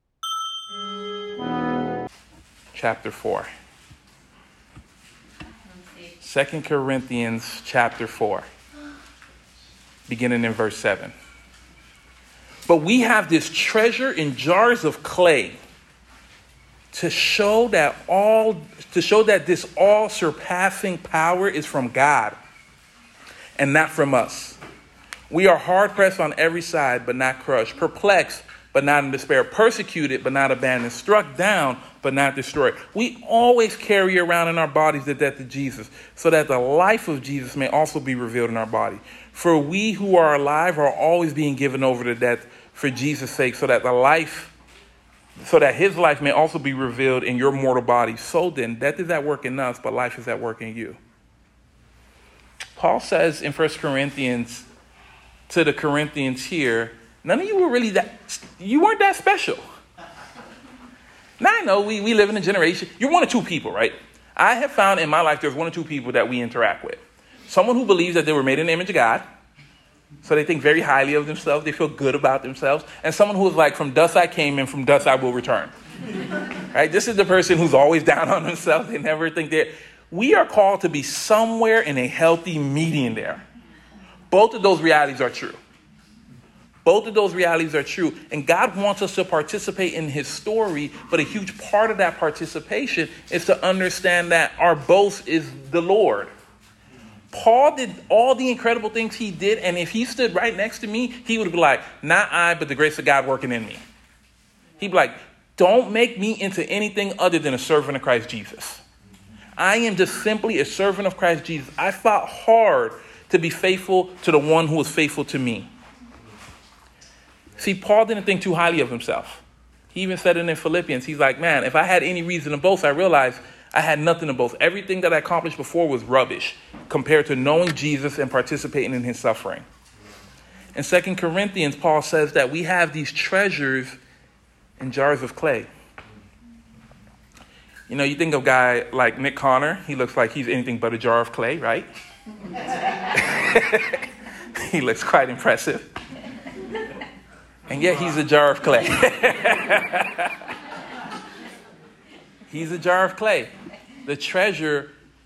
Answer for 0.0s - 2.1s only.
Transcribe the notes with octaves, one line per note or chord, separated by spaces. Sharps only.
E6 G7
G3 G#4
E1 B3 D#4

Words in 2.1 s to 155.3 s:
chapter 4. 2 Corinthians chapter 4, beginning in verse 7. But we have this treasure in jars of clay to show that all to show that this all surpassing power is from God and not from us. We are hard pressed on every side, but not crushed, perplexed, but not in despair, persecuted, but not abandoned, struck down, but not destroyed. We always carry around in our bodies the death of Jesus, so that the life of Jesus may also be revealed in our body. For we who are alive are always being given over to death for Jesus' sake, so that the life so that his life may also be revealed in your mortal body. So then, death is at work in us, but life is at work in you. Paul says in 1 Corinthians to the Corinthians here, none of you were really that, you weren't that special. Now I know we, we live in a generation, you're one of two people, right? I have found in my life there's one or two people that we interact with. Someone who believes that they were made in the image of God, so they think very highly of themselves, they feel good about themselves, and someone who is like, from dust I came and from dust I will return. right? This is the person who's always down on themselves. They never think they're. We are called to be somewhere in a healthy median there. Both of those realities are true. Both of those realities are true. And God wants us to participate in His story, but a huge part of that participation is to understand that our boast is the Lord. Paul did all the incredible things he did, and if he stood right next to me, he would be like, Not I, but the grace of God working in me. He'd be like, Don't make me into anything other than a servant of Christ Jesus. I am just simply a servant of Christ Jesus. I fought hard to be faithful to the one who was faithful to me. See, Paul didn't think too highly of himself. He even said it in Philippians. He's like, Man, if I had any reason to boast, I realized I had nothing to boast. Everything that I accomplished before was rubbish compared to knowing Jesus and participating in his suffering. In 2 Corinthians, Paul says that we have these treasures in jars of clay. You know, you think of a guy like Nick Connor, he looks like he's anything but a jar of clay, right? he looks quite impressive. And yet he's a jar of clay. he's a jar of clay. The treasure